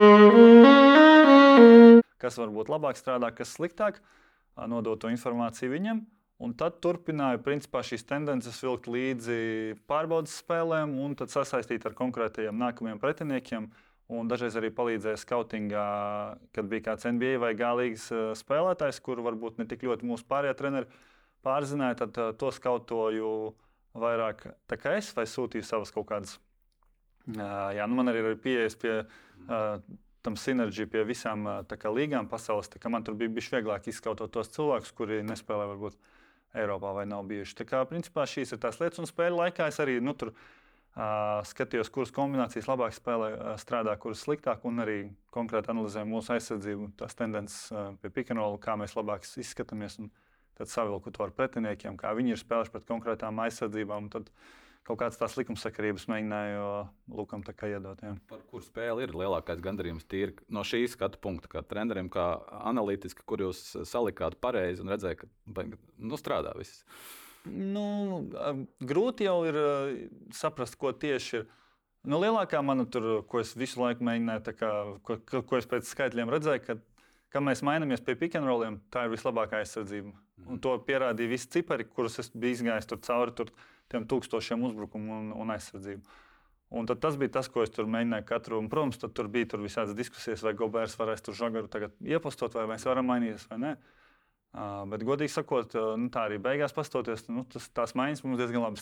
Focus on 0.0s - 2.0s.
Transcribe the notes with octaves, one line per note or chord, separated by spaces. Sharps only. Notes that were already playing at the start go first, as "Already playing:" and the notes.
Already playing: G#3
A#3
C#4
D#4
C#4
A#3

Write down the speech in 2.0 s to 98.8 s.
kas varbūt labāk strādā, kas sliktāk, uh, nodot to informāciju viņam. Un tad turpināju principā, šīs tendences vilkt līdzi pārbaudas spēlēm un sasaistīt ar konkrētajiem nākamajiem pretiniekiem. Uh, Un dažreiz arī palīdzēja skautingā, kad bija kāds NBA vai gālīgs eh, spēlētājs, kuru varbūt ne tik ļoti mūsu pārējie treneri pārzināja. Tad uh, to skautoju vairāk tā kā es, vai sūtīju savas kaut kādas. Uh, jā, nu man arī ir pieejas pie tam sinerģija pie visām kā, līgām pasaules. Man tur bija bijis vieglāk izskautot tos cilvēkus, kuri nespēlē varbūt Eiropā vai nav bijuši. Tā kā principā šīs ir tās lietas, un spēļu laikā es arī nu, tur skatījos, kuras kombinācijas labāk spēlē, strādā, kuras sliktāk, un arī konkrēti analizēju mūsu aizsardzību, tās tendences pie pikanola, kā mēs labāk izskatāmies. Tad savilku to ar pretiniekiem, kā viņi ir spēlējuši pret konkrētām aizsardzībām. Tad kaut kādas tās likumsakarības mēģināju Lukam iedot. Jā. Par kur spēli ir lielākais gandarījums tīri no šī skatu punkta, kā trenerim, kā analītiski, kur jūs salikāt pareizi un redzējāt, ka nu, strādā viss. Nu, grūti jau ir saprast, ko tieši ir. Nu, lielākā mana tur, ko es visu laiku mēģināju, kā, ko, ko es pēc skaitļiem redzēju, ka, kad mēs mainamies pie rolliem, tā ir vislabākā aizsardzība. Mm. Un to pierādīja visi cipari, kurus es biju izgājis tur cauri. Tur, tiem tūkstošiem uzbrukumu un, un aizsardzību. Un tas bija tas, ko es tur mēģināju katru. Un, protams, tur bija tur visādas diskusijas, vai Gobērs varēs tur žagaru iepostot, vai mēs varam mainīties vai nē. Uh, bet, godīgi sakot, nu, tā arī beigās pastoties, nu, tas, tās maiņas mums diezgan labi